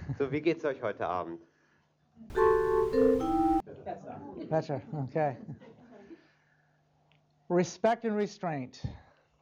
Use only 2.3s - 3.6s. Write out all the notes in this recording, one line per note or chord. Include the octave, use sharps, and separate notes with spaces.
F#4 G4 A4 A5 C6 C#6
C4 A4 A#4 C5
D#4 E4 G5